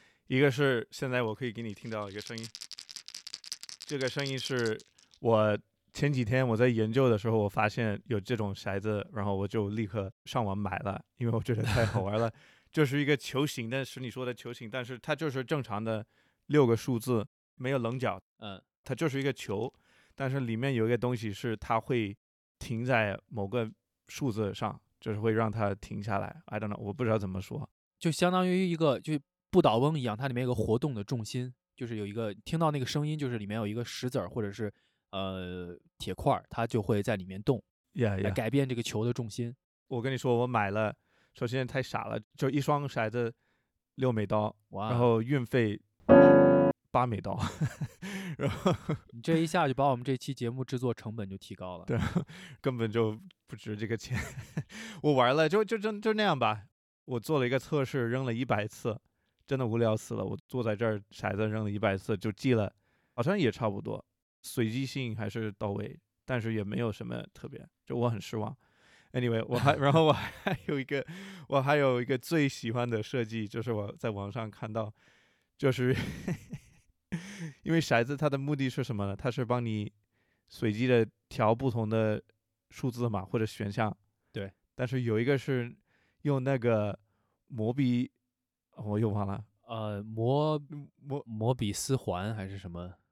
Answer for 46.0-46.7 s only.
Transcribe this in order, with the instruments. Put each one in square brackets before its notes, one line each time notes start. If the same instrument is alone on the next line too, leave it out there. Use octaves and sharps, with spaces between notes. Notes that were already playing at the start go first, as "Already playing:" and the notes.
[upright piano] G2 D3 F3 B3 C#4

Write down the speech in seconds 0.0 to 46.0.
一个是现在我可以给你听到一个声音，这个声音是我前几天我在研究的时候，我发现有这种骰子，然后我就立刻上网买了，因为我觉得太好玩了。就是一个球形的，是你说的球形，但是它就是正常的六个数字，没有棱角，嗯，它就是一个球，但是里面有一个东西是它会停在某个数字上，就是会让它停下来。I don't know，我不知道怎么说，就相当于一个就 不倒翁一样，它里面有个活动的重心，就是有一个听到那个声音，就是里面有一个石子儿或者是呃铁块儿，它就会在里面动，来改变这个球的重心。我跟你说，我买了，首先太傻了，就一双骰子六美刀，哇，然后运费